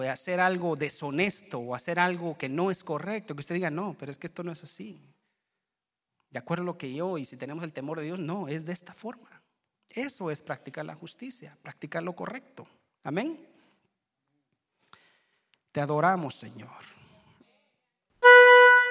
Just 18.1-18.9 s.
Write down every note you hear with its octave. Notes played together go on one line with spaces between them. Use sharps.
B4